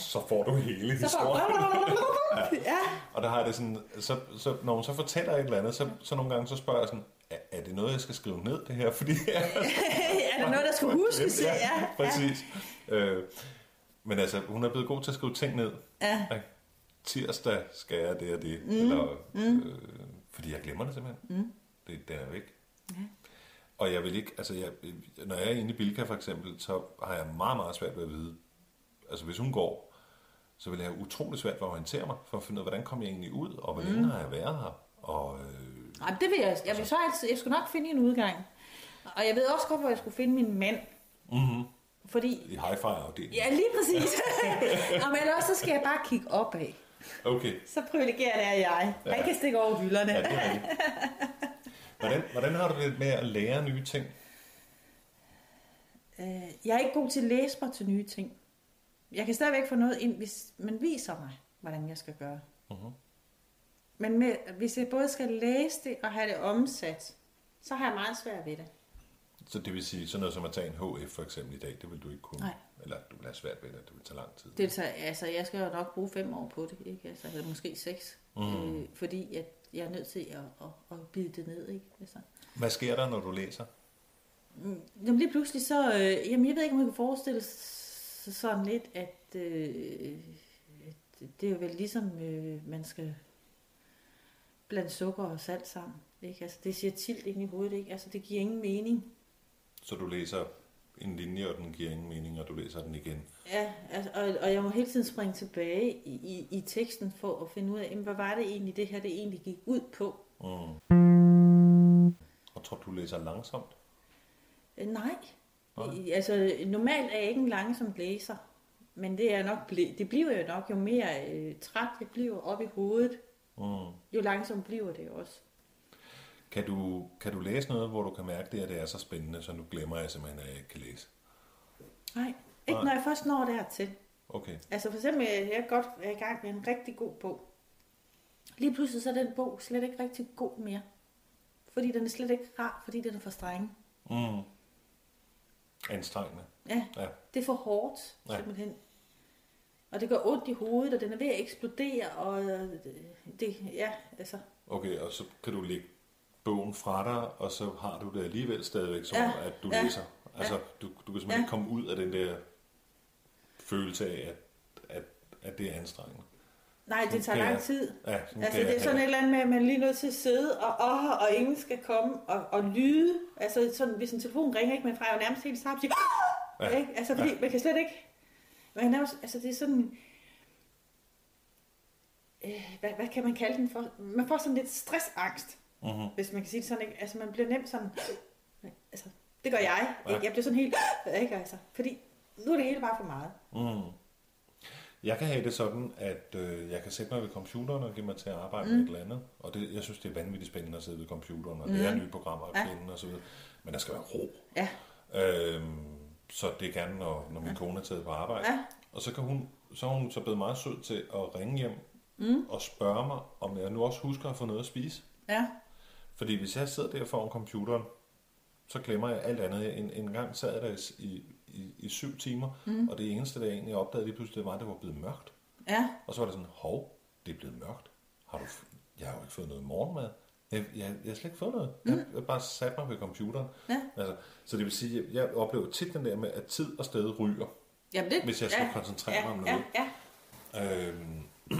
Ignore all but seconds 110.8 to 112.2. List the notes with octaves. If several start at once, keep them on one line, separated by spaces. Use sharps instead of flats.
F3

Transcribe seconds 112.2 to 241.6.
Og tror du, læser langsomt? Øh, nej. I- Altså, normalt er jeg ikke en langsom læser, men det, er nok ble, det bliver jo nok, jo mere øh, træt jeg bliver op i hovedet, Mm. jo langsomt bliver det også. Kan du, kan du læse noget, hvor du kan mærke det, at det er så spændende, så nu glemmer jeg simpelthen, at jeg ikke kan læse? Nej, ikke Nej. når jeg først når dertil. Okay. Altså for eksempel, jeg er godt er i gang med en rigtig god bog. Lige pludselig så er den bog slet ikke rigtig god mere. Fordi den er slet ikke rar, fordi den er for streng. Mm. Anstrengende. Ja, Ja. det er for hårdt, Ja. simpelthen. Og det gør ondt i hovedet, og den er ved at eksplodere, og øh, det, ja, altså, Okay, og så kan du lægge bogen fra dig, og så har du det alligevel stadigvæk, som Ja. ja. at du Ja. læser. Altså, du, du kan simpelthen Ja. ikke komme ud af den der følelse af, at, at, at det er anstrengende. Nej, det tager lang tid. Ja, altså, det er sådan et eller andet med, at man er lige nødt til at sidde, og, og, og ingen skal komme og, og lyde. Altså, sådan, hvis en telefon ringer, ikke, man fra er jo nærmest helt skarp, siger, Ja. ja. ikke? Altså, fordi ja. man kan slet ikke... Man kan nærmest, altså, det er sådan... Øh, hvad, hvad kan man kalde den for? Man får sådan lidt stressangst, Mhm. hvis man kan sige det sådan, ikke? Altså, man bliver nemt sådan... Altså, det gør jeg. Ja. Ja. Jeg bliver sådan helt... Ikke, altså, fordi nu er det hele bare for meget. Mm. Jeg kan have det sådan, at øh, jeg kan sætte mig ved computeren og give mig til at arbejde mm. med et eller andet. Og det, jeg synes, det er vanvittigt spændende at sidde ved computeren, og mm. lære nye programmer at Ja. og så videre. Men der skal være ro. Ja. Øhm, så det er gerne, når, når min kone er taget på arbejde. Ja. Og så, kan hun, så er hun så blevet meget sød til at ringe hjem mm. og spørge mig, om jeg nu også husker at få noget at spise. Ja. Fordi hvis jeg sidder der foran computeren, så glemmer jeg alt andet. En, en gang sad jeg der i, i, i syv timer, mm. og det eneste, der jeg egentlig opdagede lige pludselig, det var, at det var blevet mørkt. Ja. Og så var det sådan, hov, det er blevet mørkt. Har du, jeg har jo ikke fået noget morgenmad. Jeg, jeg, jeg har slet ikke fået noget. Mm. Jeg, jeg har bare sat mig ved computeren. Ja. Altså, så det vil sige, at jeg oplever tit den der med, at tid og sted ryger. Jamen det, Hvis jeg skal koncentrere mig om ja, noget. Ja, Øhm,